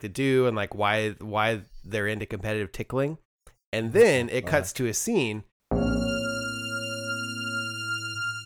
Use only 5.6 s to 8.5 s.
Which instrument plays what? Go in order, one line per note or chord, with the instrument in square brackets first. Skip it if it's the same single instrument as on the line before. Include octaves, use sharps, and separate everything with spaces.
[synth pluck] A#1 [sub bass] A2 [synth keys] A#3 C4 C#5 [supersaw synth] F6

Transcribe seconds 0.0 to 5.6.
to do and like why why they're into competitive tickling. And then it cuts to a scene